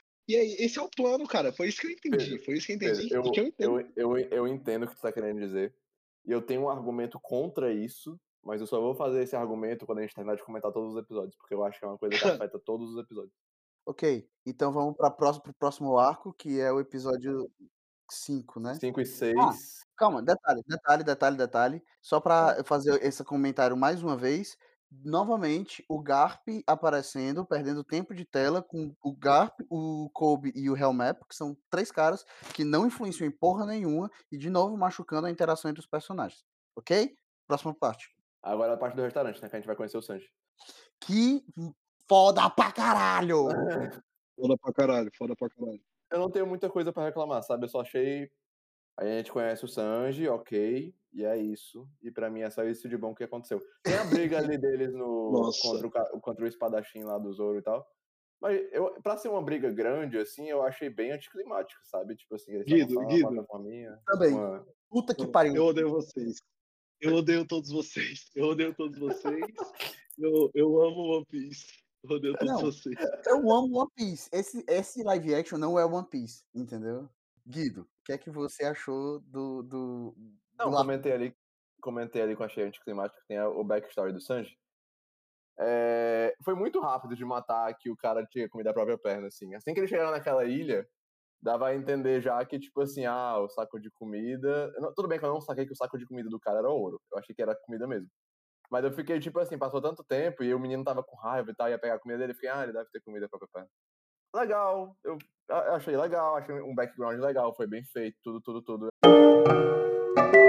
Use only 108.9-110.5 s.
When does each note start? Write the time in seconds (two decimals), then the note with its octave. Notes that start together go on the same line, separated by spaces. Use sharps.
109.04 F3 D4 D#4 G#4 A#4 G7
109.46 D3 D#3 F#4
110.17 C#4 E4 D5
110.33 G4 E5 B6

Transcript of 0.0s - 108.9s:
E aí, esse é o plano, cara. Foi isso que eu entendi. Foi isso que eu entendi. Pedro, e que eu entendo. eu, eu, eu entendo o que tu tá querendo dizer. E eu tenho um argumento contra isso, mas eu só vou fazer esse argumento quando a gente terminar de comentar todos os episódios, porque eu acho que é uma coisa que afeta todos os episódios. Ok, então vamos para próximo, pro próximo arco, que é o episódio 5, né? 5 e 6. Ah, calma, detalhe, detalhe, detalhe, detalhe. Só para fazer esse comentário mais uma vez. Novamente, o Garp aparecendo, perdendo tempo de tela com o Garp, o Kobe e o Hellmap, que são três caras que não influenciam em porra nenhuma e de novo machucando a interação entre os personagens. Ok? Próxima parte. Agora a parte do restaurante, né? Que a gente vai conhecer o Sanji. Que foda pra caralho! Foda pra caralho, foda pra caralho. Eu não tenho muita coisa pra reclamar, sabe? Eu só achei. A gente conhece o Sanji, ok, e é isso. E pra mim é só isso de bom que aconteceu. Tem a briga ali deles no, Nossa. contra, o, contra o espadachim lá do Zoro e tal. Mas eu, pra ser uma briga grande, assim, eu achei bem anticlimático, sabe? Tipo assim, eles Guido, Guido. uma plataforminha, Também. uma- Puta que pariu. Eu odeio vocês. Eu odeio todos vocês. Eu odeio todos vocês. Eu, eu amo One Piece. Eu odeio todos Não. vocês. Eu amo One Piece. Esse, esse live action não é One Piece, entendeu? Guido, o que é que você achou do. do, do Não, arco? comentei ali, comentei ali que eu achei anticlimático, que tem a- o backstory do Sanji. É, foi muito rápido de matar que o cara tinha comido a própria perna, assim. Assim que eles chegaram naquela ilha, dava a entender já que, tipo assim, ah, o saco de comida... não- tudo bem que eu não saquei que o saco de comida do cara era ouro. Eu achei que era comida mesmo. Mas eu fiquei, tipo assim, passou tanto tempo e o menino tava com raiva e tal, ia pegar a comida dele, fiquei, ah, ele deve ter comido a própria perna. Legal, eu achei legal, achei um background legal, foi bem feito, tudo, tudo, tudo.